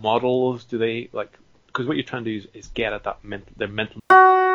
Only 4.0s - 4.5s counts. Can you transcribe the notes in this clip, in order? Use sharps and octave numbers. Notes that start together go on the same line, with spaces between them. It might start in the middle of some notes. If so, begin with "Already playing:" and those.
F#4